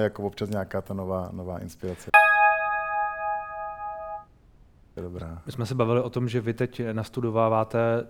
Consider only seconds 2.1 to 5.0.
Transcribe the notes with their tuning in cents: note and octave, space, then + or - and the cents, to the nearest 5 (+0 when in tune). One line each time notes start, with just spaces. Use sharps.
E5 -40 G#5 +0 D#6 +0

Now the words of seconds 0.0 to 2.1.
jako občas nějaká ta nová, nová inspirace